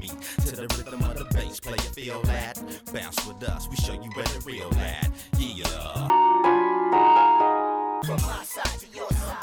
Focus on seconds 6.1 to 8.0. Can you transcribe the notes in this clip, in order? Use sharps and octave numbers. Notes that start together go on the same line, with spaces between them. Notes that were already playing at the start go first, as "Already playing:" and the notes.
Already playing: F#3 D4 F4 A#5 D6
F#3 D4 F4 G#5 B5
G#3 D#4 F#5 A#5
F5 G#5
G#3 D#4 D#5 F#5